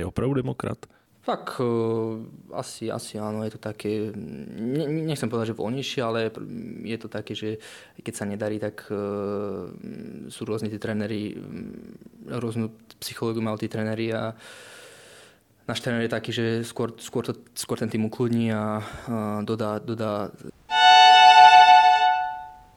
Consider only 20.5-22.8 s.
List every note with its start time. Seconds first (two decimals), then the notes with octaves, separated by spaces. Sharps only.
20.73 F#5 A5